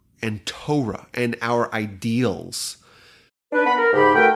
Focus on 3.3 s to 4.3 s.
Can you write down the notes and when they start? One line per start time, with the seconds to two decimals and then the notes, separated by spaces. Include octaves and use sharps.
3.53 D4 B4
3.66 B3 F#5 B5
3.78 A#4
3.93 G#2 C#3 G4 B5
4.15 A3 F#4 A#4 B4 G5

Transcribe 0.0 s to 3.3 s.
and Torah and our ideals,